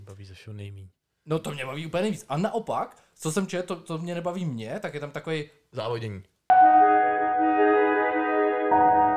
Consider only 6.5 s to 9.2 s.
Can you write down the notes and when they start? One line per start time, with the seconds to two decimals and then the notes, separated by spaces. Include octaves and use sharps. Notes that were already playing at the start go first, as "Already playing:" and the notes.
Already playing: F#5
6.61 D#4
6.81 G#4
7.00 B4
7.19 D#4
7.37 D#4
7.57 G#4
7.75 B4
7.95 D#4
8.15 D#4
8.33 G#4
8.52 B4
8.71 D#4 F#5 A#5
8.91 D#4